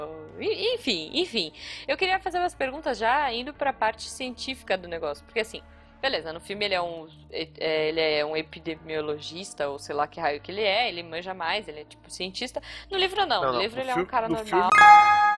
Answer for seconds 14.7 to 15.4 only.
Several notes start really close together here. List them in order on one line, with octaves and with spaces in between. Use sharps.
D#6 C7 G#6 G#5